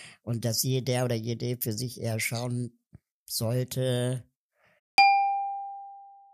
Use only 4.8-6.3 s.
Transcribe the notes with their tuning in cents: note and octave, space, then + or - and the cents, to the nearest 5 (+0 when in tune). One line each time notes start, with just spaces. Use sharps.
G5 +25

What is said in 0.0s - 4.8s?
Und dass jeder oder jede für sich eher schauen sollte,